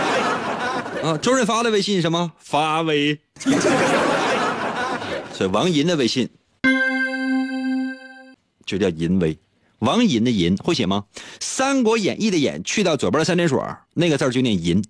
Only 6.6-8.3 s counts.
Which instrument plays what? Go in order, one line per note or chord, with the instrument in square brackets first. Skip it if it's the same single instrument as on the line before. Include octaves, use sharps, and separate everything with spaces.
[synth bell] C4 G6